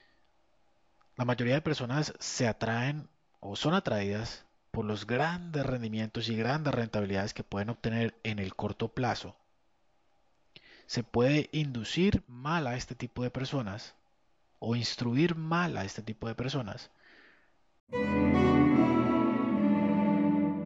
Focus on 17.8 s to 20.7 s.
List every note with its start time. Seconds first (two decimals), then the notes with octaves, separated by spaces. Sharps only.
17.93 E2 C#3 G#3 B3 D4 B4
18.34 F#4
18.73 B2 A3 C#4 E4
19.54 F#2 E3 G#3 D4